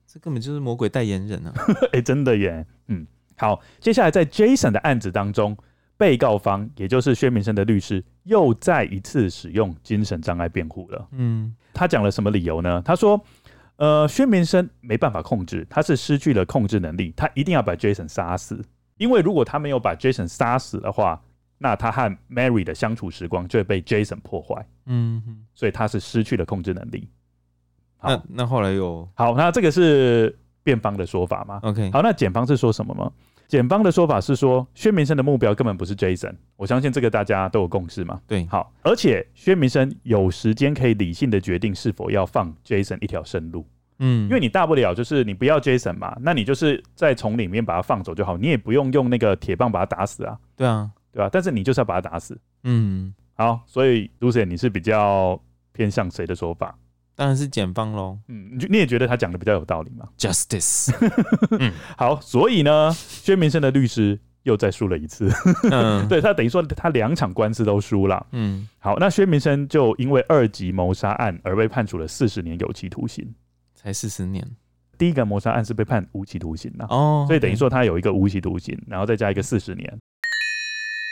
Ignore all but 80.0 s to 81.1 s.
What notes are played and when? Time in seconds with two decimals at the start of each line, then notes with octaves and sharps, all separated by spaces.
80.24 A#6
80.32 A6
80.41 D#7